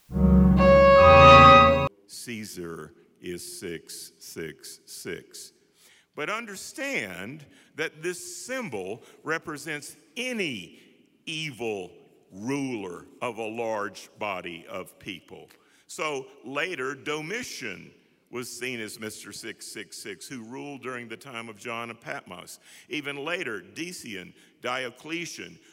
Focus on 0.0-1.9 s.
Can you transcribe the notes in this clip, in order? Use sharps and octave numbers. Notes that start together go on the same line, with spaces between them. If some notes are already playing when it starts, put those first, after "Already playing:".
C#2 D#3 F#3
C#5
E2 C#3 A#3 G4 B5 D#6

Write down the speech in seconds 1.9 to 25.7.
Caesar is 666. But understand that this symbol represents any evil ruler of a large body of people. So later, Domitian was seen as Mr. 666, who ruled during the time of John of Patmos. Even later, Decian, Diocletian,